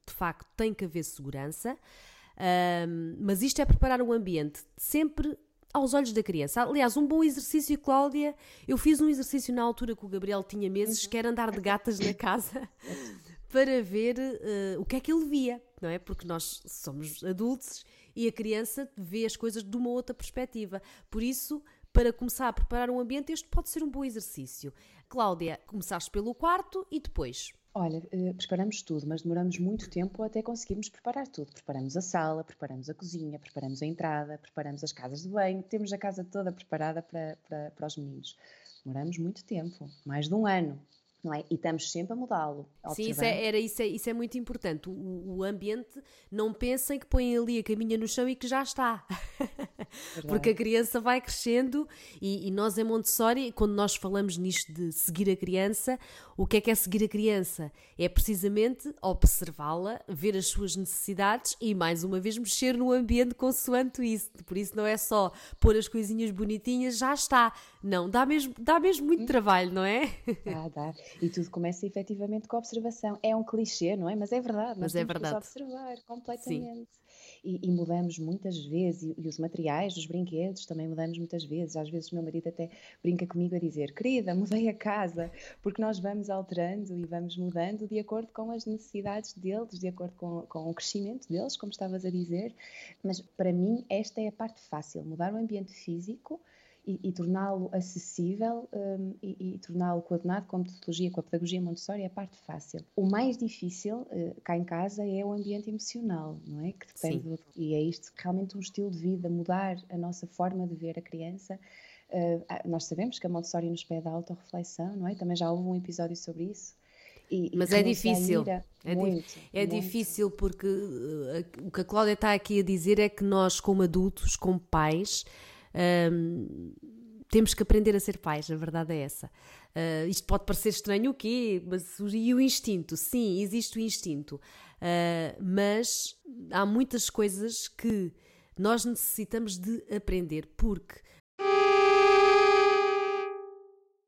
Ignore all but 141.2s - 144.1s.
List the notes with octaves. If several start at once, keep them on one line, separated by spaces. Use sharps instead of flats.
G4 G#4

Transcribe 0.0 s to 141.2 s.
de facto, tem que haver segurança. Um, mas isto é preparar o ambiente sempre aos olhos da criança. Aliás, um bom exercício, Cláudia. Eu fiz um exercício na altura que o Gabriel tinha meses, que era andar de gatas na casa para ver uh, o que é que ele via, não é? Porque nós somos adultos e a criança vê as coisas de uma outra perspectiva. Por isso, para começar a preparar um ambiente, este pode ser um bom exercício. Cláudia, começaste pelo quarto e depois? Olha, eh, preparamos tudo, mas demoramos muito tempo até conseguirmos preparar tudo. Preparamos a sala, preparamos a cozinha, preparamos a entrada, preparamos as casas de banho, temos a casa toda preparada para, para, para os meninos. Demoramos muito tempo, mais de um ano não é? E estamos sempre a mudá-lo. Sim, isso é, era, isso, é, isso é muito importante. O, o, ambiente, não pensem que põem ali a caminha no chão e que já está. Porque a criança vai crescendo e, e, nós em Montessori, quando nós falamos nisto de seguir a criança, o que é que é seguir a criança? É precisamente observá-la, ver as suas necessidades e, mais uma vez, mexer no ambiente consoante isso. Por isso não é só pôr as coisinhas bonitinhas, já está. Não, dá mesmo, dá mesmo muito hum. trabalho, não é? Dá, dá. E tudo começa efetivamente com a observação. É um clichê, não é? Mas é verdade. Mas é verdade. observar completamente. E, e, mudamos muitas vezes, e, e, os materiais, os brinquedos também mudamos muitas vezes. Às vezes o meu marido até brinca comigo a dizer: Querida, mudei a casa, porque nós vamos alterando e vamos mudando de acordo com as necessidades deles, de acordo com, com o crescimento deles, como estavas a dizer. Mas para mim, esta é a parte fácil: mudar o ambiente físico e, e torná-lo acessível um, e, e torná-lo coordenado com a metodologia, com a pedagogia Montessori é a parte fácil. O mais difícil uh, cá em casa é o ambiente emocional, não é? Que depende do, e é isto realmente um estilo de vida, mudar a nossa forma de ver a criança. Uh, nós sabemos que a Montessori nos pede a autorreflexão, não é? Também já houve um episódio sobre isso. E, Mas é difícil. É, muito, é muito. difícil porque uh, o que a Cláudia está aqui a dizer é que nós, como adultos, como pais, temos que aprender a ser pais, a verdade é essa. Uh, isto pode parecer estranho o quê? Mas, e o instinto? Sim, existe o instinto. Uh, mas há muitas coisas que nós necessitamos de aprender, porque